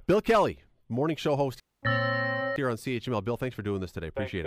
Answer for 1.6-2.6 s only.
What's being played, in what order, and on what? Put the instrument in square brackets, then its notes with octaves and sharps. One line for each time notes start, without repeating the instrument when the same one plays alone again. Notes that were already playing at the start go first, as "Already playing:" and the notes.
[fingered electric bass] A#2 [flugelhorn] C4 [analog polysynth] C#5 [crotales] E6 A6 A#6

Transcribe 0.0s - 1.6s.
Bill Kelly, morning show host